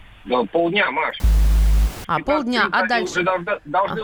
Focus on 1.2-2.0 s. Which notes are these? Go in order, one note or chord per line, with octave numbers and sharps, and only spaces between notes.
G#1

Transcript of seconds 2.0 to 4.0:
А, полдня, а дальше? Уже должны, должны а.